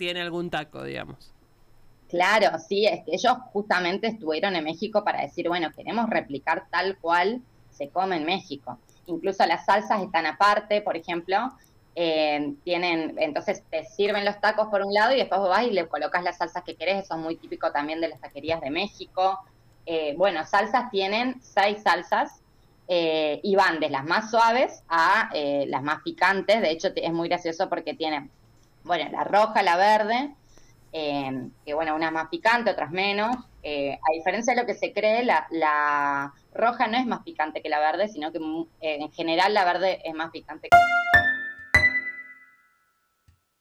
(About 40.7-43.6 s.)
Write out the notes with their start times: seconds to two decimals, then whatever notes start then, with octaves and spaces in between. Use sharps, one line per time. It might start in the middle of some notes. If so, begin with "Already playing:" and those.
40.72 F5
41.14 A6
41.74 B6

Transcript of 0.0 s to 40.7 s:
tiene algún taco, digamos. Claro, sí, es que ellos justamente estuvieron en México para decir, bueno, queremos replicar tal cual se come en México. Incluso las salsas están aparte, por ejemplo, eh, tienen, entonces te sirven los tacos por un lado y después vas y le colocas las salsas que querés, eso es muy típico también de las taquerías de México. Eh, bueno, salsas tienen seis salsas eh, y van de las más suaves a eh, las más picantes, de hecho es muy gracioso porque tienen, bueno, la roja, la verde, eh, que bueno, unas más picante, otras menos. A diferencia de lo que se cree, la, roja no es más picante que la verde, sino que eh, en general la verde es más picante